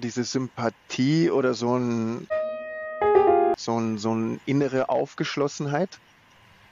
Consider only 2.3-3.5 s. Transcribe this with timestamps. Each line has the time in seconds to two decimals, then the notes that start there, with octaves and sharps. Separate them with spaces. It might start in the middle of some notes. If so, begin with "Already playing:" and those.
Already playing: D#5
3.01 G#4
3.15 G4
3.27 F4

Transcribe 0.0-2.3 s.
diese Sympathie oder so ein,